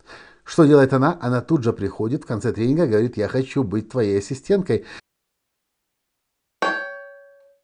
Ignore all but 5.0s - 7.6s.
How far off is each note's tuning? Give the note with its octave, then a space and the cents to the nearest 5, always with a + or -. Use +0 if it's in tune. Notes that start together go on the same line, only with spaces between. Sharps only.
C#5 +20 G5 +0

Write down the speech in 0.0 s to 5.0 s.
Что делает она? Она тут же приходит в конце тренинга, говорит, я хочу быть твоей ассистенткой,